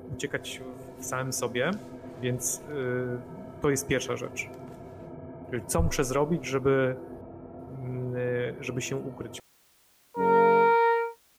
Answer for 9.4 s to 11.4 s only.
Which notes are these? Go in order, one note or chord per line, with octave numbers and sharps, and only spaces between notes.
F#2 C#3 A#3 A#4